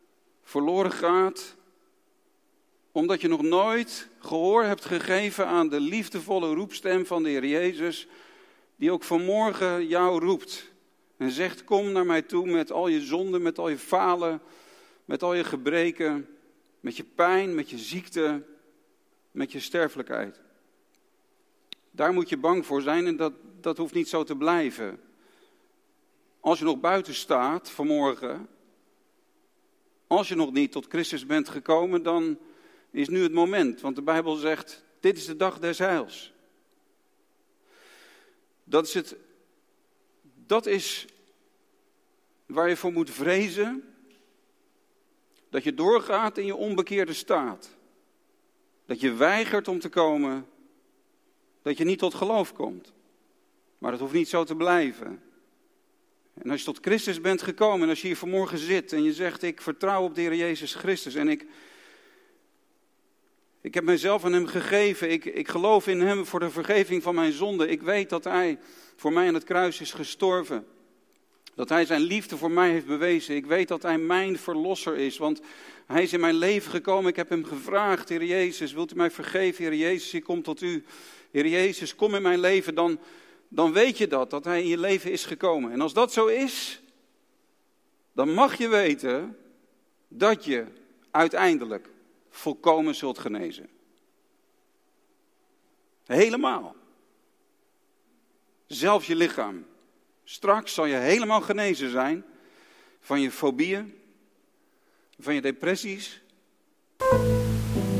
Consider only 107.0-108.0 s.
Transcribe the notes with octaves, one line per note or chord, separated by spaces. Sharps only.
C5
A1 A2 E3 A3 B4
A2 E3 G3 B3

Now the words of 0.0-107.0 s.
verloren gaat omdat je nog nooit gehoor hebt gegeven aan de liefdevolle roepstem van de Heer Jezus, die ook vanmorgen jou roept en zegt: Kom naar mij toe met al je zonden, met al je falen, met al je gebreken. Met je pijn, met je ziekte, met je sterfelijkheid. Daar moet je bang voor zijn en dat, dat hoeft niet zo te blijven. Als je nog buiten staat vanmorgen, als je nog niet tot Christus bent gekomen, dan is nu het moment. Want de Bijbel zegt, dit is de dag des heils. Dat is, het, dat is waar je voor moet vrezen. Dat je doorgaat in je onbekeerde staat. Dat je weigert om te komen. Dat je niet tot geloof komt. Maar dat hoeft niet zo te blijven. En als je tot Christus bent gekomen en als je hier vanmorgen zit en je zegt: Ik vertrouw op de Heer Jezus Christus en ik, ik heb mijzelf aan Hem gegeven, ik, ik geloof in Hem voor de vergeving van mijn zonde. Ik weet dat Hij voor mij aan het kruis is gestorven. Dat hij zijn liefde voor mij heeft bewezen. Ik weet dat hij mijn verlosser is, want hij is in mijn leven gekomen. Ik heb hem gevraagd, Heer Jezus, wilt u mij vergeven? Heer Jezus, ik kom tot u. Heer Jezus, kom in mijn leven. Dan, dan weet je dat, dat hij in je leven is gekomen. En als dat zo is, dan mag je weten dat je uiteindelijk volkomen zult genezen. Helemaal. Zelfs je lichaam. Straks zal je helemaal genezen zijn van je fobieën, van je depressies,